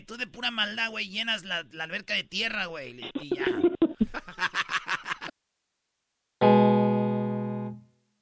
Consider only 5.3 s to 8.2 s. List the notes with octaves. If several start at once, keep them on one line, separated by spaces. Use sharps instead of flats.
B2 G#3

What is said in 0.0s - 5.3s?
Tú de pura maldad, güey, llenas la, la alberca de tierra, güey. Y ya.